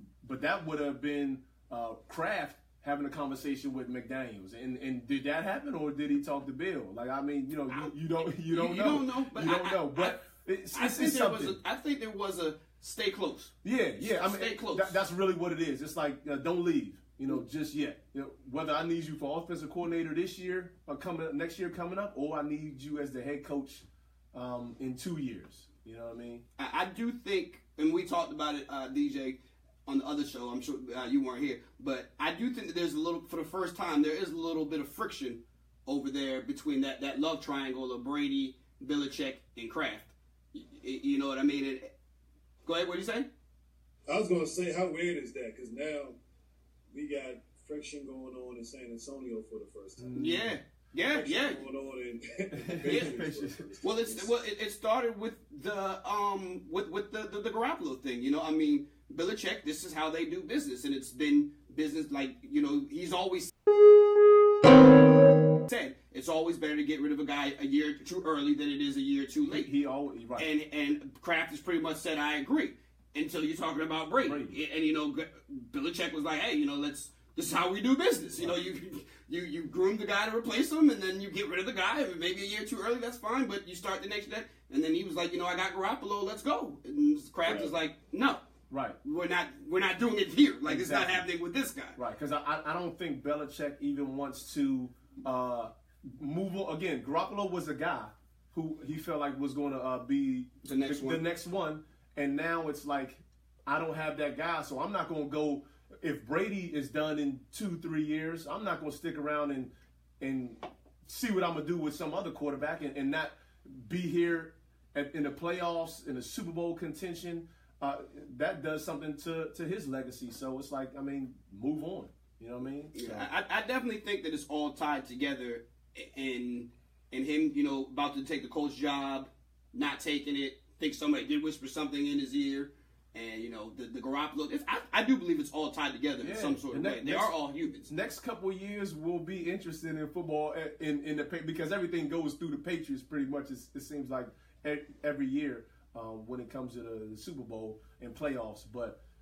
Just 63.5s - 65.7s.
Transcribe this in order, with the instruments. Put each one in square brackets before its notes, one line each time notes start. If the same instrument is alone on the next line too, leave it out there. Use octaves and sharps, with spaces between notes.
[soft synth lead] G#4
G#4
[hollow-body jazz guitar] D#3 B3 C4 [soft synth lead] C#5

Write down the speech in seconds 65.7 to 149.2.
said it's always better to get rid of a guy a year too early than it is a year too late. He always right. and and Kraft has pretty much said I agree until you're talking about Brady. Brady. And you know, Belichick was like, hey, you know, let's. This is how we do business. You know, you you you groom the guy to replace him, and then you get rid of the guy. Maybe a year too early, that's fine. But you start the next day, and then he was like, you know, I got Garoppolo, let's go. And Kraft was Right. like, no, right. we're not we're not doing it here. Like it's not happening with this guy. Right, because I, I don't think Belichick even wants to uh, move on. Again, Garoppolo was a guy who he felt like was going to uh, be The next the, one. next one, and now it's like I don't have that guy, so I'm not going to go. If Brady is done in two three years, I'm not going to stick around and and see what I'm gonna do with some other quarterback and, and not be here at, in the playoffs in the Super Bowl contention. Uh, that does something to to his legacy. So it's like I mean, move on. You know what I mean? So- Yeah, I, I definitely think that it's all tied together in in him, you know, about to take the coach job, not taking it, think somebody did whisper something in his ear, and you know the the Garoppolo. It's, I, I do believe it's all tied together in some sort of way. They that's- are all humans. next couple of years will be interesting in football uh, in in the because everything goes through the Patriots pretty much. It's, it seems like every year um, when it comes to the, the Super Bowl and playoffs, but.